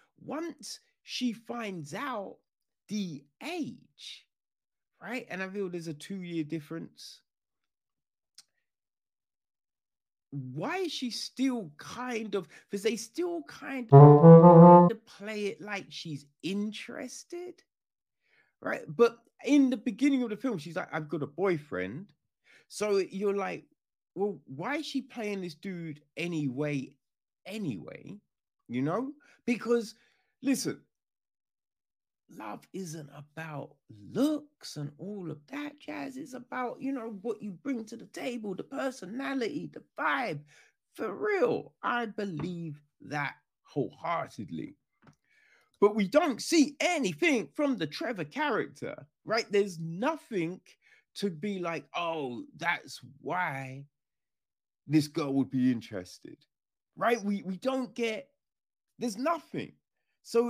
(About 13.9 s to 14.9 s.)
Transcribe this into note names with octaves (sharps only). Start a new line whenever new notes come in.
C#3
D3
E3
F3
E3
F3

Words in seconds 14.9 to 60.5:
of play it like she's interested, right? But in the beginning of the film, she's like, I've got a boyfriend. So you're like, well, why is she playing this dude anyway? Anyway, you know, because listen, love isn't about looks and all of that jazz. It's about, you know, what you bring to the table, the personality, the vibe. For real, I believe that wholeheartedly. But we don't see anything from the Trevor character, right? There's nothing to be like, oh, that's why this girl would be interested, right? We we don't get. There's nothing. So